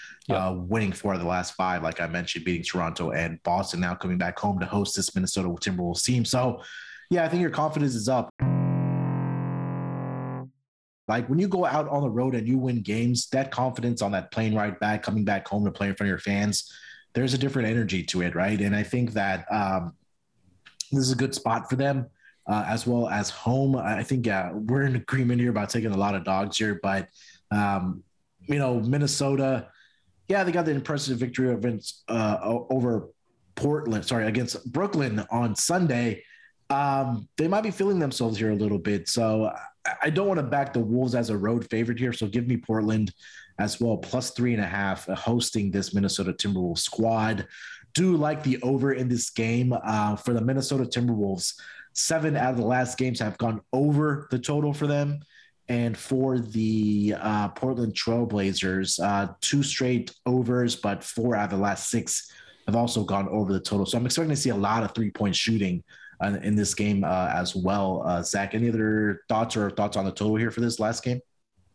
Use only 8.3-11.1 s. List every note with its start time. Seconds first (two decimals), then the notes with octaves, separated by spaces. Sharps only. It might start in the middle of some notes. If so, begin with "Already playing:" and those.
8.42 C3 F3